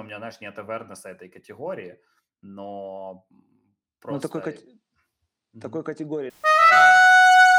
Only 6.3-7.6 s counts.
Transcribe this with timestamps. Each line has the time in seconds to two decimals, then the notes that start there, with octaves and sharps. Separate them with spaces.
6.44 D#5
6.58 E5
6.72 F#5